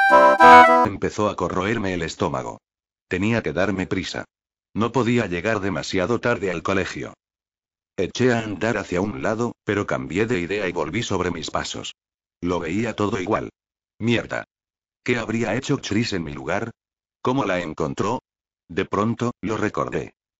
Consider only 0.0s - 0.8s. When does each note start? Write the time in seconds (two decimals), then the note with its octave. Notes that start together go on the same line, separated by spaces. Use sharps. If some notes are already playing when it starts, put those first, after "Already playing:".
Already playing: G5
0.10 G3 C4 E4
0.39 B3 E4 G5
0.52 F#5
0.63 B3 E4 E5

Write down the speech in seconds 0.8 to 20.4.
empezó a corroerme el estómago. Tenía que darme prisa. No podía llegar demasiado tarde al colegio. Eché a andar hacia un lado, pero cambié de idea y volví sobre mis pasos. Lo veía todo igual. Mierda. ¿Qué habría hecho Chris en mi lugar? ¿Cómo la encontró? De pronto, lo recordé.